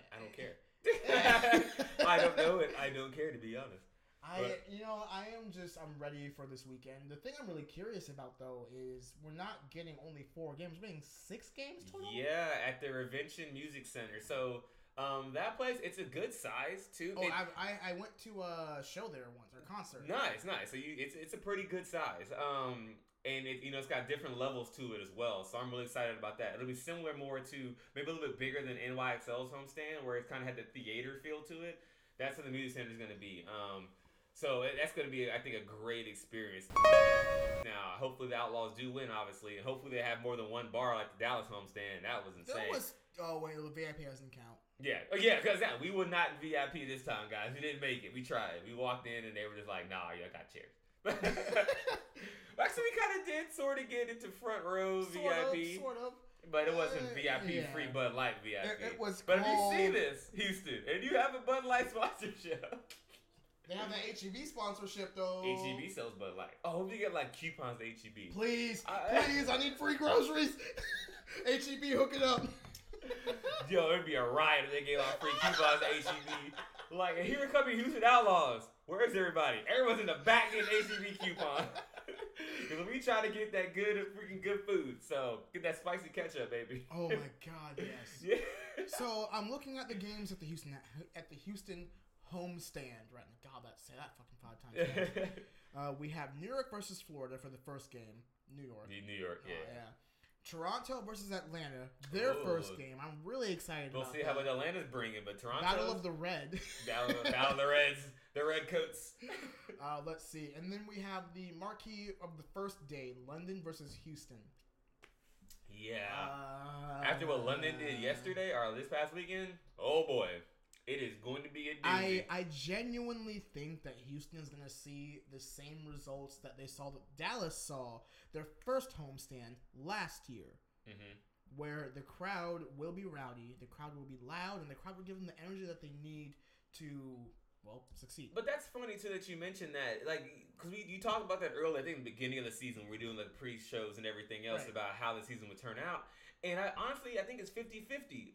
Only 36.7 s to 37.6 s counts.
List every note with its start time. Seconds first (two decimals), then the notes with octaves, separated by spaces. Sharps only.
36.76 C#6
36.84 D#5
36.93 C#5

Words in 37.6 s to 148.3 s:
Now, hopefully the Outlaws do win, obviously, and hopefully they have more than one bar like the Dallas homestand. That was insane. There was, oh wait, the VIP doesn't count. Yeah, oh, yeah, because that we were not VIP this time, guys. We didn't make it. We tried. We walked in and they were just like, "Nah, y'all got chairs." Actually, we kind of did sort of get into front row Sort VIP, of, sort of. but it wasn't Uh, VIP yeah. free Bud Light VIP. It- it was But if you see this, Houston, and you have a Bud Light sponsorship, They have that HEB sponsorship though. HEB E sells Bud Light. Oh, hope you get like coupons to HEB. Please, I- please, I need free groceries. HEB, hook it up. Yo, it'd be a riot if they gave out free coupons to HEB. Like, here come the Houston Outlaws. Where's everybody? Everyone's in the back getting HEB coupon. Because we try to get that good, freaking good food. So, get that spicy ketchup, baby. Oh my God, yes. yeah. So I'm looking at the games at the Houston at the Houston homestand right now. God, that say that fucking five times. uh, we have New York versus Florida for the first game. New York. New York, Oh, yeah. yeah. Toronto versus Atlanta, their Ooh. first game. I'm really excited We'll about see that. how much Atlanta's bringing, but Toronto. Battle of the Red. Battle, Battle of the Reds. The Red Coats. uh, let's see, and then we have the marquee of the first day: London versus Houston. Yeah. Uh, After what London did yesterday or this past weekend, oh boy. It is going to be a doozy. I, I genuinely think that Houston is going to see the same results that they saw that Dallas saw their first homestand last year, Mhm. where the crowd will be rowdy, the crowd will be loud, and the crowd will give them the energy that they need to, well, succeed. But that's funny too that you mentioned that, like, because we you talked about that earlier. I think the beginning of the season, we we're doing the pre-shows and everything else Right. about how the season would turn out. And I honestly, I think it's 50-50.